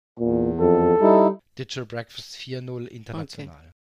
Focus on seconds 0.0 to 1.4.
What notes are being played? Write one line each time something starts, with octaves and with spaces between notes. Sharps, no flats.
E2 A#2
F2 A4
G3 D#4 E4